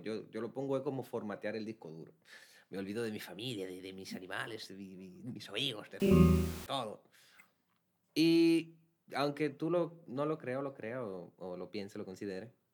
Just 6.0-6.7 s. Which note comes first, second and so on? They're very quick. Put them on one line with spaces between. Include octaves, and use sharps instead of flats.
G3 F#3 E2 E3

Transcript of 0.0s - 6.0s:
Yo, yo lo pongo como formatear el disco duro. Me olvido de mi familia, de, de mis animales, de mi- mi- mis amigos, de